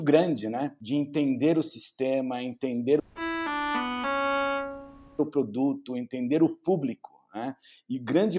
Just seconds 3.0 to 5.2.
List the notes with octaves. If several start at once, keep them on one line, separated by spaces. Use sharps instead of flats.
E4
D4
B3
C#4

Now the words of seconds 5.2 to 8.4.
o produto, entender o público. Né? E grande